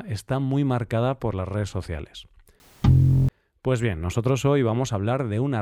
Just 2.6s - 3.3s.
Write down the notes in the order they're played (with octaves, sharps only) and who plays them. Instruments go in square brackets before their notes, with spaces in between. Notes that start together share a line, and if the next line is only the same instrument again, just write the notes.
[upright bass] F1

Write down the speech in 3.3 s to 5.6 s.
Pues bien, nosotros hoy vamos a hablar de una